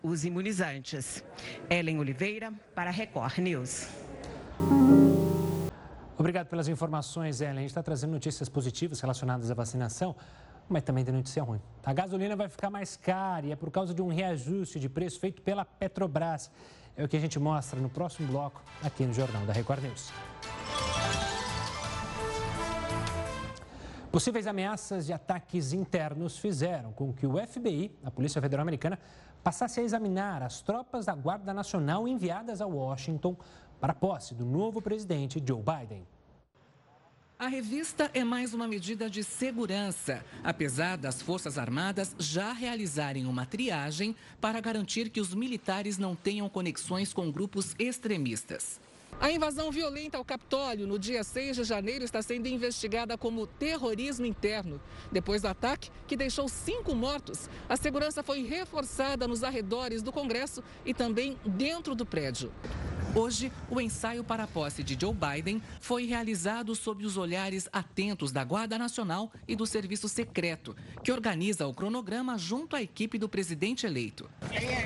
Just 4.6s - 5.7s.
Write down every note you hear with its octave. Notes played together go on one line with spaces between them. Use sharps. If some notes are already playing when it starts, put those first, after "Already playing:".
Already playing: F#2 C#3 E3 G3
C#4
C4
F#2 C#3 E3 G3 C#4